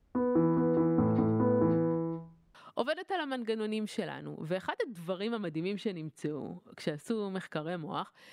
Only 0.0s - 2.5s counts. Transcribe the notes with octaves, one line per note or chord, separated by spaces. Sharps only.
B3
E3
B3
E3
A2
A2
B3
E3